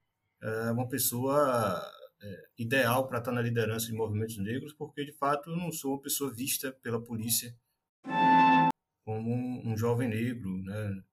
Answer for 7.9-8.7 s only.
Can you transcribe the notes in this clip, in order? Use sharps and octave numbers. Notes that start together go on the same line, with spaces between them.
C4 A5